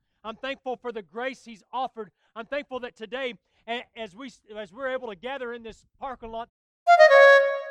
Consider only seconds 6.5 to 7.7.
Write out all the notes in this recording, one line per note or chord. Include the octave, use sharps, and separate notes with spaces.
F5
D#5
C#5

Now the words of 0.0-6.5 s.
I'm thankful for the grace He's offered. I'm thankful that today, as we as we're able to gather in this parking lot